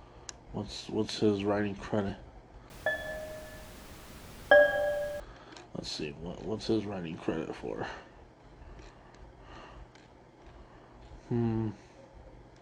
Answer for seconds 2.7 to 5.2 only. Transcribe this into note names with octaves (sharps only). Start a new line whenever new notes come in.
D#5
D5